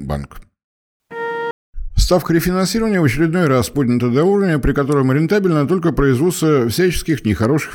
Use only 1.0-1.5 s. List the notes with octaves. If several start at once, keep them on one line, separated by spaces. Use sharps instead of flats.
A#4